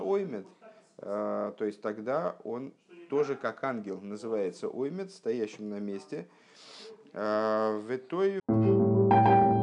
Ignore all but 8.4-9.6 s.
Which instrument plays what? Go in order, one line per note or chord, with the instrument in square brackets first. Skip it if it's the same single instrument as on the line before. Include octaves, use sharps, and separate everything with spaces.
[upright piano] A2
G3
A2
G3
A2 G5
G3 G5
A2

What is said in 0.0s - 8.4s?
оймед. Э, то есть тогда он тоже как ангел называется оймед, стоящим на месте. Ветой